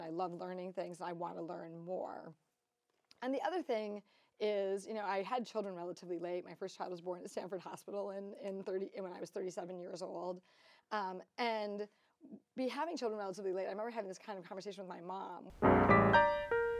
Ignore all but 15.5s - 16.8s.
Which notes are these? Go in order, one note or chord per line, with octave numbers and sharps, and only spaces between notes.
B1 F#2 B2 G#3
A1 G3 G#3 D6 B6
D5 A#5 G6
A#4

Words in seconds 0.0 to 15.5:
I love learning things. And I want to learn more. And the other thing is, you know, I had children relatively late. My first child was born at Stanford Hospital in, in 30, when I was 37 years old. Um, and be having children relatively late, I remember having this kind of conversation with my mom